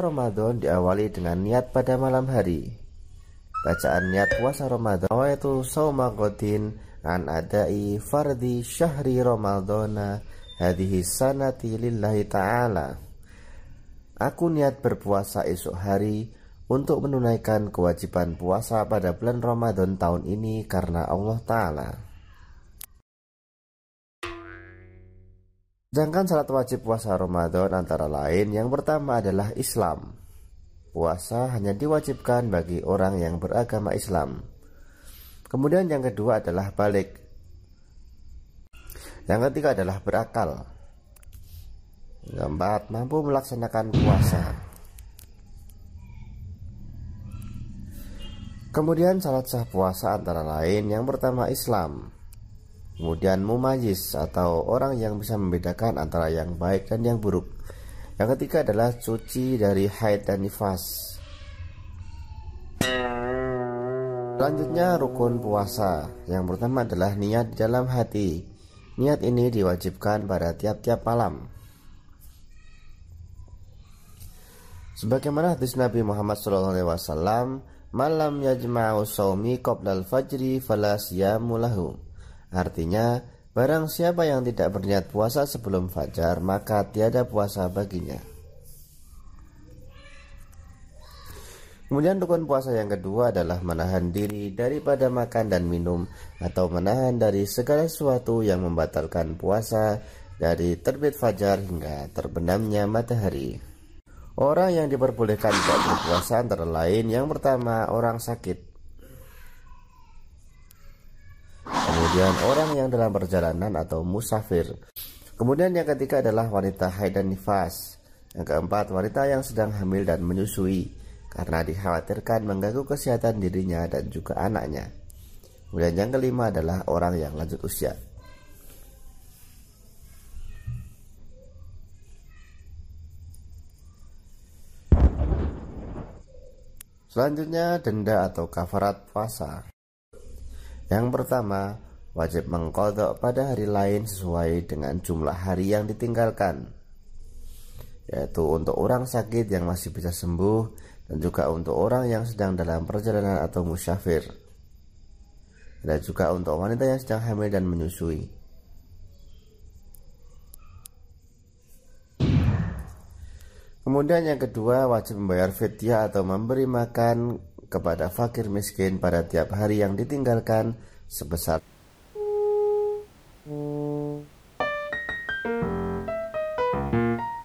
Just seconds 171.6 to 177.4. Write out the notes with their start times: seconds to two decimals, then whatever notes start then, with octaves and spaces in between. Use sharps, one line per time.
172.17 G#4
173.47 D3
174.60 D5
174.93 A#6
175.09 A#6
175.29 G6
175.45 A#3
175.62 F1
176.08 E5
176.34 D#5
176.58 B4
176.73 C#2
176.93 A#2
177.19 A#5